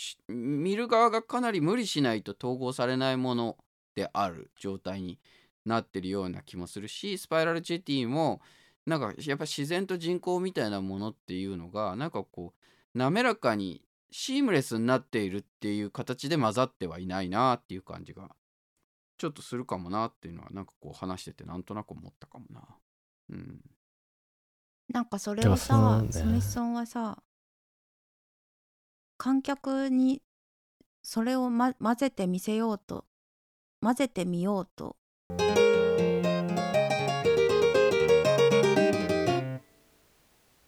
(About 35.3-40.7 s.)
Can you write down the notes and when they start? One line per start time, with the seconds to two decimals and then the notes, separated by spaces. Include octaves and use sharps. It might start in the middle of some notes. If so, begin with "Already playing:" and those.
Already playing: F2
35.39 G#4 C5
35.48 G#3
35.56 A#4 C#5
35.73 F2
35.98 F3
36.23 F2 C5 D#5
36.48 G#3
36.57 C#5 F5
36.74 C#3 D#5 G5
36.90 D#5 G5
36.99 C#3
37.08 C#5 F5
37.24 D#2 A#4 C#5
37.37 G4 A#4
37.49 D#2 G#4 C5
37.62 A#4 C#5
37.74 D#2 G#4 C5
37.91 G4 A#4
38.00 D#2
38.08 A#4 C#5
38.25 C#3 C5 D#5
38.38 A#4 C#5
38.51 G#3 A#4 C#5
38.63 G4 A#4
38.76 G3 D#4 G4
38.93 D#4 G4
39.00 F2
39.09 D#4 G4
39.26 C3 C#4 F4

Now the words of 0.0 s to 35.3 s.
見る側がかなり無理しないと統合されないものである状態になってるような気もするしスパイラルジェティもなんかやっぱ自然と人工みたいなものっていうのがなんかこう滑らかにシームレスになっているっていう形で混ざってはいないなっていう感じがちょっとするかもなっていうのはなんかこう話しててなんとなく思ったかもな。うん、なんかそれをさ、ねスミスソンはさ観客にそれを、ま、混ぜてみせようと混ぜてみようと